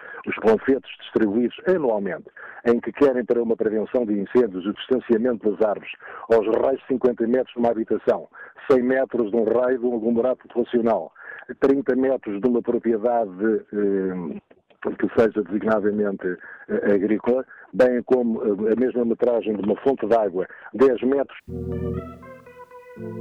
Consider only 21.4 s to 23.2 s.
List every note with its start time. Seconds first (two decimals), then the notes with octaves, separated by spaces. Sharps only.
21.47 E2 B2 F#3 A#3
21.72 D5
21.94 D#5
21.97 E5
22.22 C5
22.46 B4
22.71 B4
22.96 A2 F3 A3